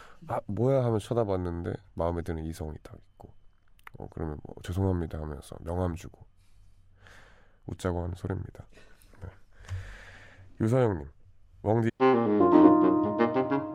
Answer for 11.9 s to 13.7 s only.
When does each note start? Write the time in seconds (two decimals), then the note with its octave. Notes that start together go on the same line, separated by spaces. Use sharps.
12.01 C3
12.14 A#2
12.27 G#2
12.40 F#2 F4
12.52 F2 D#4
12.61 F#2
12.65 F4
12.82 F#2
13.04 G#2
13.19 A#2
13.35 C3
13.51 C#3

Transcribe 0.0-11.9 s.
아 뭐야 하면 쳐다봤는데 마음에 드는 이성이 딱 있고 어 그러면 뭐 죄송합니다 하면서 명함 주고 웃자고 하는 소리입니다. 네. 유서영님 웡디